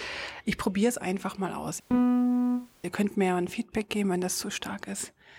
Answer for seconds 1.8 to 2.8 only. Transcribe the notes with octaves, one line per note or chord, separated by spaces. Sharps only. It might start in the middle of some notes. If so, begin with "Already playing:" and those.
B3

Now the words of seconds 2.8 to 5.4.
Ihr könnt mir ein Feedback geben, wenn das zu stark ist.